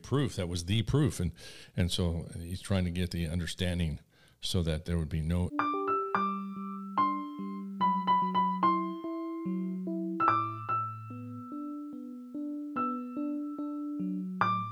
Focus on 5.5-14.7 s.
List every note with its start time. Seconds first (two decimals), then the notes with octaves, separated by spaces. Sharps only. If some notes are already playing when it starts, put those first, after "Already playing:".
Already playing: D4
5.59 D6
5.74 G4
5.88 E6
6.15 G3 D6
6.56 G3
6.97 D4 C6
7.39 G3
7.80 F#3 B5
8.07 B5
8.22 F#3
8.35 B5
8.63 E4 C6
9.04 E4
9.45 F#3
9.87 E4
10.20 E6
10.28 A2 D6
10.69 A2 E6
11.10 B3
11.52 D4
11.93 B3
12.34 D4
12.76 B3 E6
13.17 D4
13.58 D4
14.00 F#3
14.41 A2 D6